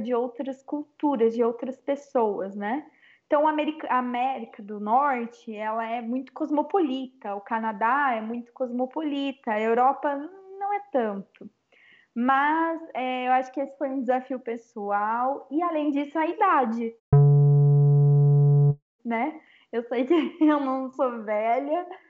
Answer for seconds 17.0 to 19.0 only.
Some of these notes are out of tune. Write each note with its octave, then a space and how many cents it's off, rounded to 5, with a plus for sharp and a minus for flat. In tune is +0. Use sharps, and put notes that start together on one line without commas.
D3 -40